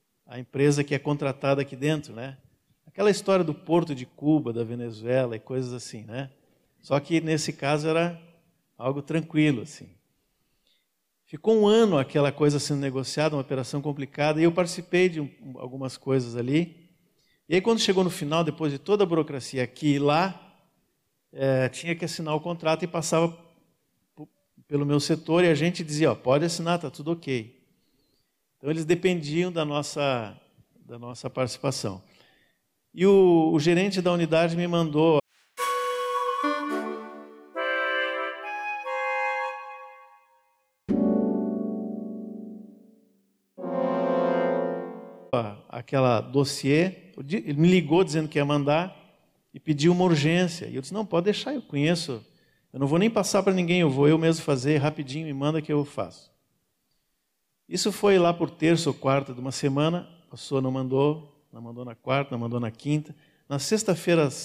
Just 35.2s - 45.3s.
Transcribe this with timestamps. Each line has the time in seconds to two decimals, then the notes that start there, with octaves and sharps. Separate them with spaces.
35.59 B4 C#6
36.27 B4
36.43 D4
36.70 A3 F#4
37.54 E4 G4 C5 D5
38.42 G#5
38.84 C5 G#5 A#5 C#6
40.89 G3 A3 B3 C#4 D4 F#4
43.60 F3 F#3 A3 B3 C4 C#5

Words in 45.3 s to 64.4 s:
a, aquela dossiê, ele me ligou dizendo que ia mandar e pediu uma urgência. E eu disse, não, pode deixar, eu conheço, eu não vou nem passar para ninguém, eu vou eu mesmo fazer, rapidinho, me manda que eu faço. Isso foi lá por terça ou quarta de uma semana, a pessoa não mandou, não mandou na quarta, não mandou na quinta. Na sexta-feira,